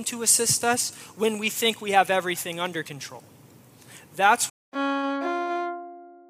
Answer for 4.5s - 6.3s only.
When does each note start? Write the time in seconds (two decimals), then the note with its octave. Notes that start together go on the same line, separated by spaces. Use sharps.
4.74 C#4
5.22 F4